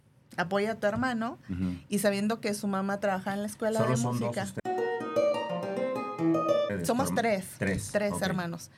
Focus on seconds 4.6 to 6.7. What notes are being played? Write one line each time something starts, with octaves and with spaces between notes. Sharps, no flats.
F#4
A#4
D#4
D5
A#5
F3
G3
C4
G#4
E3
D#5
D5